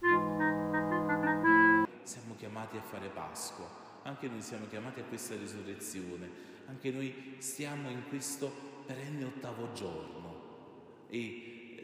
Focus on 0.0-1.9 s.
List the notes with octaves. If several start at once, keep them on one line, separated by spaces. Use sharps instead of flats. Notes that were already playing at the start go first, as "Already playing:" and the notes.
G#2 E3 G#3 F4
D#4
D#4
F4
D4
D4
D#4
A2 F3 A3 E4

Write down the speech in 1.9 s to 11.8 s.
siamo chiamati a fare Pasqua, anche noi siamo chiamati a questa risurrezione, anche noi stiamo in questo perenne ottavo giorno e